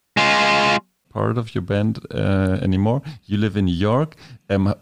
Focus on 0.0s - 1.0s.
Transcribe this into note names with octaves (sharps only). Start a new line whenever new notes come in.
G#3 F4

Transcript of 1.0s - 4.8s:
part of your band uh, anymore. You live in New York. Um,